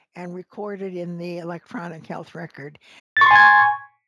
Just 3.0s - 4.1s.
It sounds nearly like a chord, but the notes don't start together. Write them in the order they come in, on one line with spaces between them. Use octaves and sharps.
A6 C#6 C6 G#5 G#6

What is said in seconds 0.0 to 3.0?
and record it in the electronic health record.